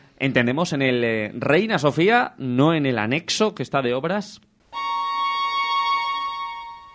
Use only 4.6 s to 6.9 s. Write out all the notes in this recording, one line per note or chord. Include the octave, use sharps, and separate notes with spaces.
A#5 C#6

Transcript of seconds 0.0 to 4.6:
entendemos, en el eh, Reina Sofía, no en el anexo que está de obras.